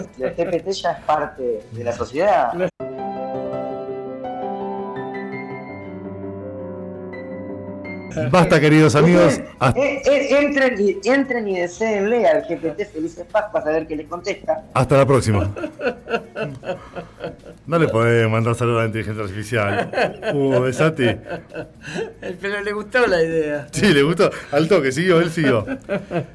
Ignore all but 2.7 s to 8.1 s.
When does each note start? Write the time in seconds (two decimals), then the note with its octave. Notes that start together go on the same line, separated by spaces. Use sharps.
2.80 C3 E5
2.98 G3 G5
3.16 C4 E5
3.34 C3 D5
3.45 D5
3.52 C3 E5
3.71 C3
3.88 C3
4.06 C4
4.24 C4 F#5
4.42 G3 G5
4.61 G3 A5
4.78 G3 B5
4.96 C3 A6
5.14 G3 B6
5.32 C3 C7
5.50 C3 C7
5.69 G2
5.86 F#3
6.05 G2
6.23 G2
6.41 C4
6.59 F#3
6.76 F#3
6.95 F#3
7.13 C4 B6
7.31 G2
7.49 G2
7.67 G2
7.85 F#3 C7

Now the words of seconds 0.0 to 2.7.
el GPT ya es parte de la sociedad.